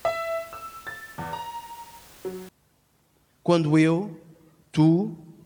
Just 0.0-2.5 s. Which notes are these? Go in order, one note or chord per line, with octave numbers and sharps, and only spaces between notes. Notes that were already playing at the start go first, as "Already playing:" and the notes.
E5
E6
A6
E2
A#5
F#3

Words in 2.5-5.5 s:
Quando eu, tu,